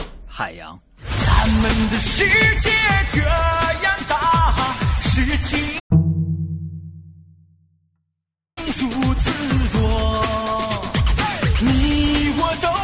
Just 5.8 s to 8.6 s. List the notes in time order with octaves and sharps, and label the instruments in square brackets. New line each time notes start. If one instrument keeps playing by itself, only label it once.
[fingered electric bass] F#2 D#3 E3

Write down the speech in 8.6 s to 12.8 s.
如此多，你我都